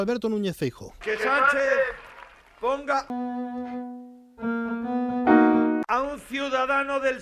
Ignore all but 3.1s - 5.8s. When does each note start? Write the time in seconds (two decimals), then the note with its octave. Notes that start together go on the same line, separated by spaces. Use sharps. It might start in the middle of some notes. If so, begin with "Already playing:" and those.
Already playing: B3
4.40 A#3
4.83 B3
5.26 A#3 D#4 F#4